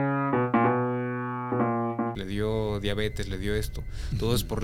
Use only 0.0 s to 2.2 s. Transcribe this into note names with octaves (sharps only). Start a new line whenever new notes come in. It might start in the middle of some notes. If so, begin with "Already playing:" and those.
Already playing: C#3
B2
A#2
B2
B2
A#2
A#2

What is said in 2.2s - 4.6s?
le dio diabetes, le dio esto. Todo es por